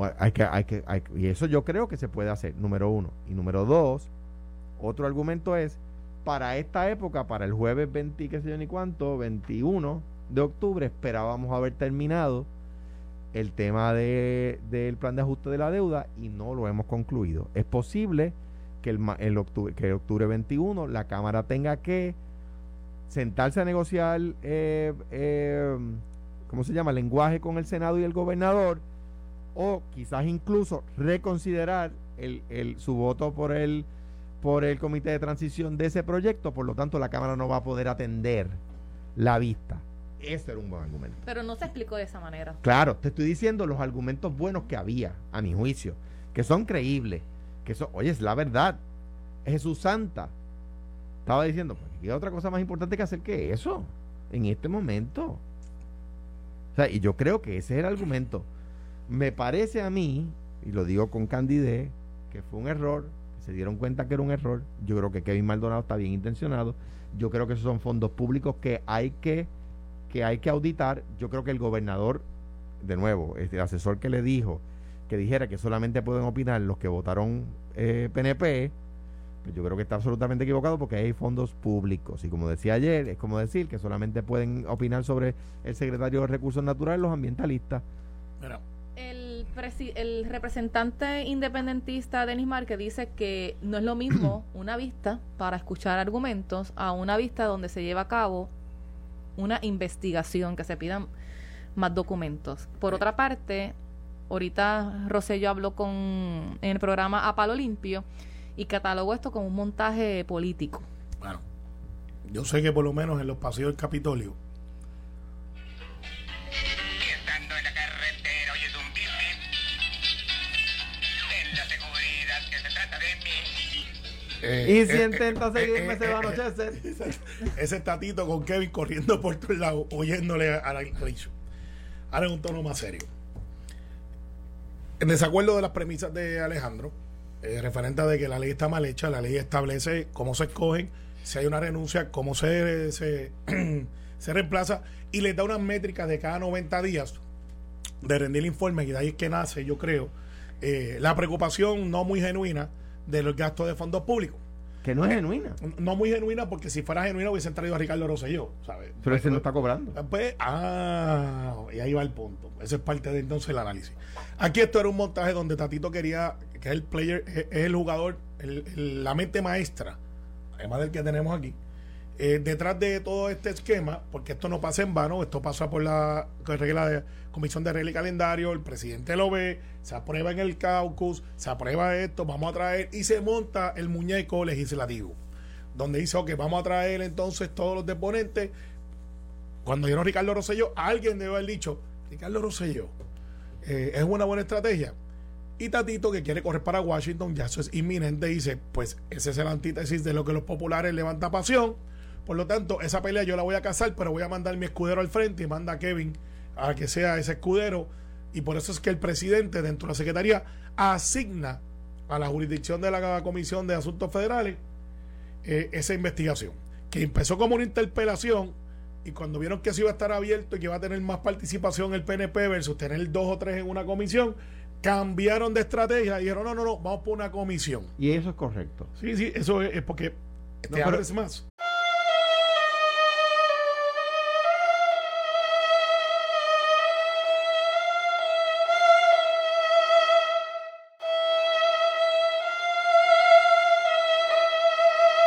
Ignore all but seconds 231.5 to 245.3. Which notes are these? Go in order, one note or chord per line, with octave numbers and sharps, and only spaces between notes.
F5
E5
D#5
D5
D#5
F5
E5
D#5
E5
E5
F5
E5
F5
E5
E5
E5
F5
E5
E5